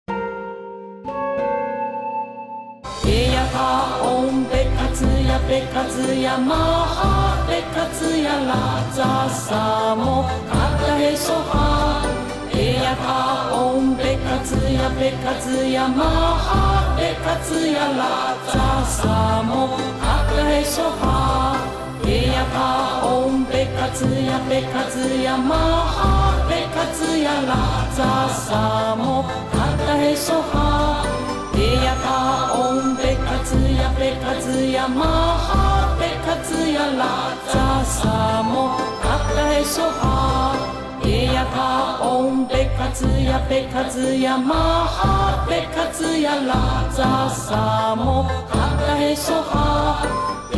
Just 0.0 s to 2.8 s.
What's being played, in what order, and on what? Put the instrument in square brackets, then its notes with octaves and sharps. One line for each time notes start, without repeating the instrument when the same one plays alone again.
[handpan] G3 [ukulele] A#4 C5 A#5
[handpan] C4 C#5 [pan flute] A5
[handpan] A#3 [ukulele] B4 C5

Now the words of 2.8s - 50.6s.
エヤカオンペカツヤペカツヤマハペカツヤラザサモカタヘソハエヤカオンペカツヤペカツヤマハペカツヤラザサモカタヘソハげやかおんべかつやべかつやまはべかつやらざさもかたへそはげやかおんべかつやべかつやまはべかつやらざさもかたへそはげやかおんべかつやべかつやまはべかつやらざさもかたへそは